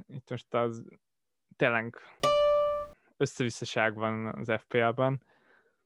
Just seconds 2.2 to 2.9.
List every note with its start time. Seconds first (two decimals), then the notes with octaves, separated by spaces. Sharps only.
2.23 D5